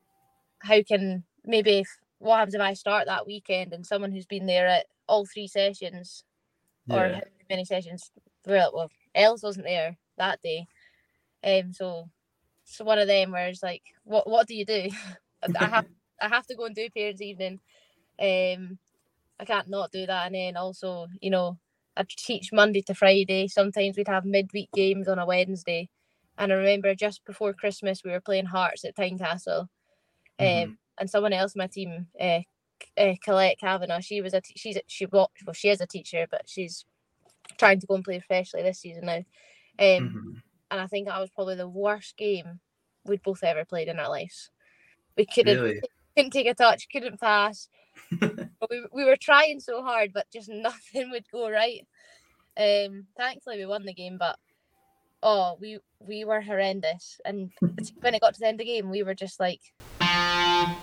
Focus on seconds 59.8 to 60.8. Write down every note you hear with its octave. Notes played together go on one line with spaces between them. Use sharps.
F3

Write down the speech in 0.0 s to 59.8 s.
how can maybe if, what happens if i start that weekend and someone who's been there at all three sessions yeah. or many sessions well, well else wasn't there that day um so so one of them where it's like what what do you do i have i have to go and do parents evening um i can't not do that and then also you know I teach Monday to Friday. Sometimes we'd have midweek games on a Wednesday. And I remember just before Christmas, we were playing Hearts at Tynecastle. Um, mm-hmm. and someone else my team, uh, uh, Colette Kavanagh, she was a t- she's a, she well she is a teacher, but she's trying to go and play professionally this season now. Um, mm-hmm. And I think that was probably the worst game we'd both ever played in our lives. We couldn't really? couldn't take a touch, couldn't pass. we we were trying so hard, but just nothing would go right. Um, thankfully we won the game, but oh, we we were horrendous. And when it got to the end of the game, we were just like,